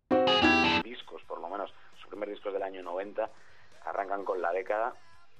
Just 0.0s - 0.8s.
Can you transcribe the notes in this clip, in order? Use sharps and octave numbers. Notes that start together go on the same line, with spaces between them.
C4 F#4
F3 G#4
E2 E4 G4 G#6
F#2 D4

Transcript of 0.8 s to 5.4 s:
discos, por lo menos, su primer disco es del año 90, arrancan con la década